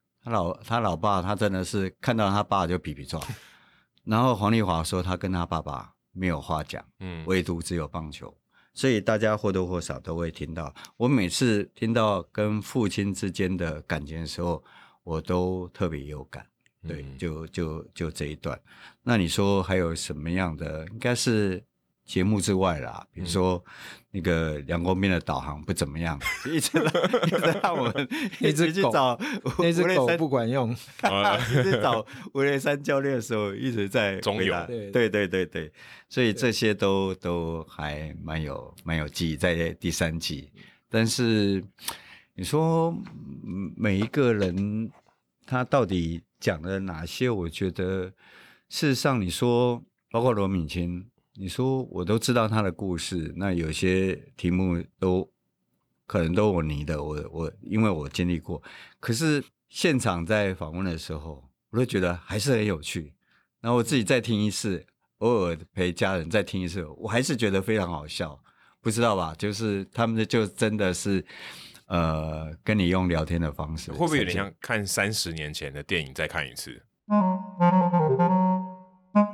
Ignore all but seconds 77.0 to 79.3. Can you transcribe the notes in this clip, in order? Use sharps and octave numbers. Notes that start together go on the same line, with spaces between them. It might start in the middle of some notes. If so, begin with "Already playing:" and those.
G#3
F#3
F3
F#3
F3
F3
D#3
C3
F3
F#3
G#3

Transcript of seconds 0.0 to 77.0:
他老他老爸他真的是看到他爸就比比壮，然后黄丽华说他跟他爸爸没有话讲，嗯，唯独只有棒球。所以大家或多或少都会听到，我每次听到跟父亲之间的感情的时候，我都特别有感。对，就就就这一段。那你说还有什么样的？应该是。节目之外啦，比如说那个梁公斌的导航不怎么样，嗯、一直让一直让我们一直去 找那只狗不管用， 一直找吴雷山教练的时候一直在中游，对对对对对，所以这些都都还蛮有蛮有记忆在第三季。但是你说每一个人他到底讲了哪些？我觉得事实上你说包括罗敏清。你说我都知道他的故事，那有些题目都可能都我拟的，我我因为我经历过，可是现场在访问的时候，我都觉得还是很有趣。然后我自己再听一次，偶尔陪家人再听一次，我还是觉得非常好笑。不知道吧？就是他们就真的是呃，跟你用聊天的方式，会不会有点像看三十年前的电影再看一次？